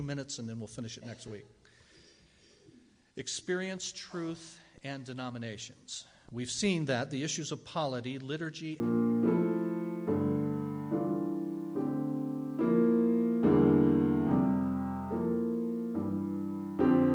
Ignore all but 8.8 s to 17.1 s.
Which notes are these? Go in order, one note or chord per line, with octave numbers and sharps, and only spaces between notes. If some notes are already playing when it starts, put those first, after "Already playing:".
Already playing: A#2 F3 A#3 D4
F3 A3 E4 A4
G2 D3 A3
E3 G3 D4 F4 A4
D3 A3 C4 G4
F3 A#3 E4
E2 D3 G3 A#3 E4
F2 C3 G3
F3 A#3 E4 A4
G2 E3 G3
F2 D3 F3 C4 G4